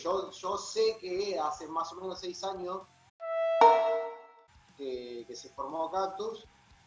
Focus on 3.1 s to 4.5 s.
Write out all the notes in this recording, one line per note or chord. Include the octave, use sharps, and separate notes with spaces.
E5
A#4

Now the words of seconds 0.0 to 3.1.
Yo, yo sé que hace más o menos seis años